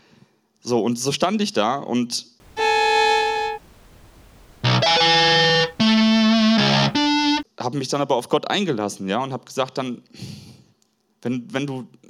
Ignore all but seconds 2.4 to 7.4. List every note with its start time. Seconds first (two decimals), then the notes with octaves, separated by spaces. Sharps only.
2.56 A4 G#5
4.64 B1
4.83 E5 G#5
4.97 B4 G#5
5.80 A3
6.58 C#3 G#3
6.95 D4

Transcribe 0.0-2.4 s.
So, und so stand ich da und